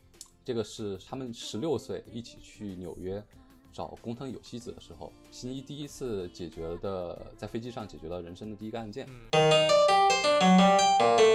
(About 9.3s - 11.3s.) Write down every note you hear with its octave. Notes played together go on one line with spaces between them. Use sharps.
D#3
D#4
D5
G4
C5
D4
F#3
G3
G5
A#2
A3